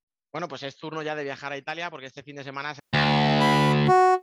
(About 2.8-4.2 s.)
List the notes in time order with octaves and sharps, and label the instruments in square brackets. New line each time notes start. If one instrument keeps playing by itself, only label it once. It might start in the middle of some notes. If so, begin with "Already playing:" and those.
[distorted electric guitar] D2
[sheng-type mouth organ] B5
F#4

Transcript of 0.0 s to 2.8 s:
Bueno, pues es turno ya de viajar a Italia porque este fin de semana se